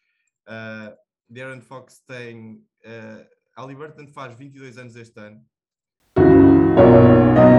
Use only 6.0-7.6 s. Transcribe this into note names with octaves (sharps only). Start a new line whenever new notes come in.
C#2 C#3 E3 F#4
B1 A#2 F#3 C#5
B2 F#3 D#5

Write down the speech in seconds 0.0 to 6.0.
Uh, Darren Fox tem. Uh, Ali Burton faz 22 anos este ano.